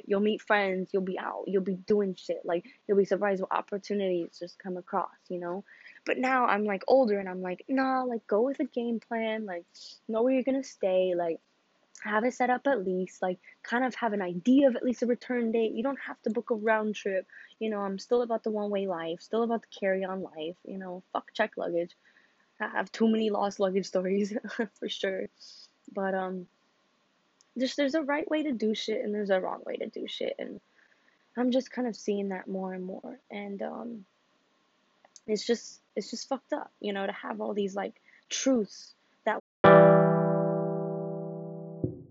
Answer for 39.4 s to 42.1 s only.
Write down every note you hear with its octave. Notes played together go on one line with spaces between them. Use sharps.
E3 G3 D5